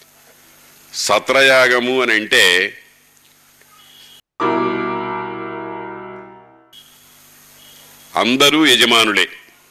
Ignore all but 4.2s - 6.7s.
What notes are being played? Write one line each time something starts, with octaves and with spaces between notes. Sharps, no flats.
C2 B2 E4 A#4 D6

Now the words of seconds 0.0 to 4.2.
సత్రయాగము అని అంటే